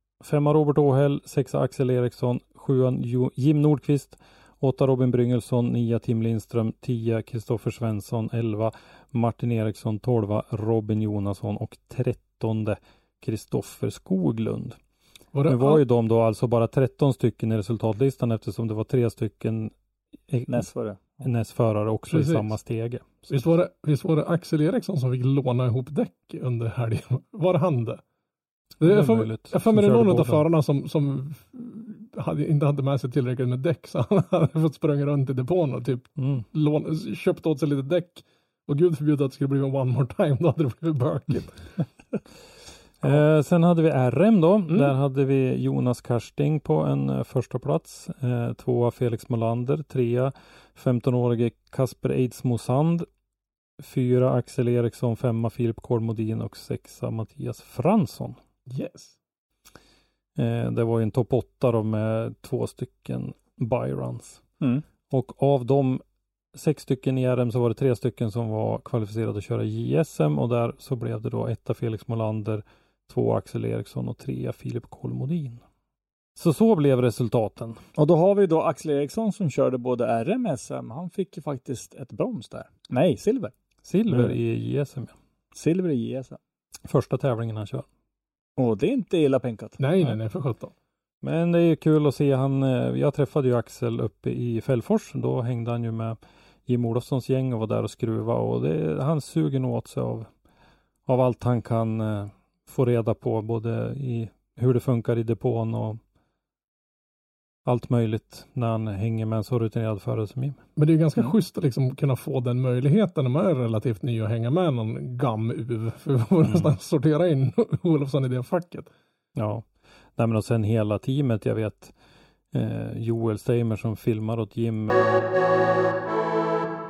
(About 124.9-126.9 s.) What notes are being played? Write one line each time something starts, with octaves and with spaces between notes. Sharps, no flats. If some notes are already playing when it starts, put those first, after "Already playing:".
Already playing: A2 E3 B3 F#4 C#5
A2 E3 B3 F#4 C#5
E3 A3 E4 A4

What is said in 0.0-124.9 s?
femma Robert Åhäll, sexa Axel Eriksson, sjuan Jim Nordqvist, åtta Robin Bryngelsson, nia Tim Lindström, tio Kristoffer Svensson, elva Martin Eriksson, tolva Robin Jonasson och trettonde Kristoffer Skoglund. Nu det, var ju de då alltså bara 13 stycken i resultatlistan eftersom det var tre stycken det. NS-förare också Precis. i samma stege. visst, var det, visst var det Axel Eriksson som fick låna ihop däck under helgen? Var det han det? Det Det är är för, möjligt. jag för mig det är någon av förarna som, som hade, inte hade med sig tillräckligt med däck så han hade fått sprunga runt i depån och typ Mm. lån, köpt åt sig lite däck. Och gud förbjude att det skulle bli en one more time, då hade det blivit bökigt. Eh, sen hade vi RM då. Mm. Där hade vi Jonas Karsting på en eh, första plats. Eh, tvåa Felix Molander. Trea 15-årige Kasper Eidsmo Sand. Fyra Axel Eriksson. Femma Filip Kolmodin och sexa Mattias Fransson. Yes. Eh, det var ju en topp åtta då med två stycken byruns. Mm. Och av de sex stycken i RM så var det tre stycken som var kvalificerade att köra JSM och där så blev det då etta Felix Molander, två Axel Eriksson och trea Filip Kolmodin. Så så blev resultaten. Och då har vi då Axel Eriksson som körde både RM och SM. Han fick ju faktiskt ett brons där. Nej, silver. Silver Mm. i JSM. ja. Silver i JSM. Första tävlingen han kör. Och det är inte illa pinkat. Nej, nej, nej, för sjutton. Men det är ju kul att se han. eh, Jag träffade ju Axel uppe i Fällfors. Då hängde han ju med Jim Olofssons gäng och var där och skruva och det, han suger nog åt sig av, av allt han kan eh, få reda på både i hur det funkar i depån och allt möjligt när han hänger med en så rutinerad förare som Jim. Men det är ganska Mm. schysst att liksom kunna få den möjligheten när man är relativt ny och hänga med någon gam-uv. För vi får Mm. nästan sortera in Olofsson i det facket. Ja, Nej, men och sen hela teamet. Jag vet eh, Joel Steimer som filmar åt Jim.